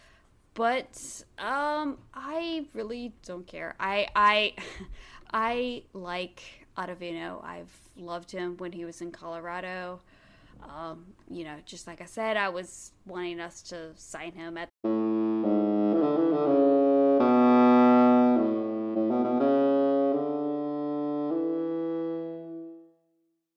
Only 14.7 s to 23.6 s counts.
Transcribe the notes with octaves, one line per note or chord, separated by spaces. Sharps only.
A2
G#2
E3
D3
E3
D3
C#3
B2
A2
A2
B2
B2
C#3
D3
E3